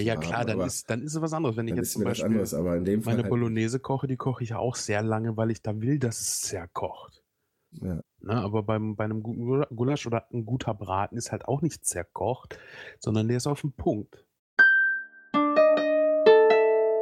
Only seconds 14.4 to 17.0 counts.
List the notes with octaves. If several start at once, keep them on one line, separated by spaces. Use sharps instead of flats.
G6
D4
D#5
D#5
A4
E5